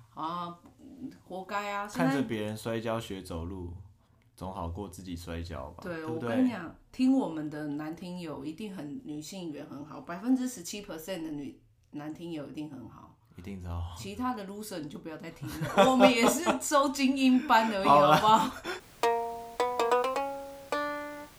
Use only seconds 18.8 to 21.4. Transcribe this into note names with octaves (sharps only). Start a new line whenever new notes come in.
A#3
B3
A#3
B3
C4
C#4
D4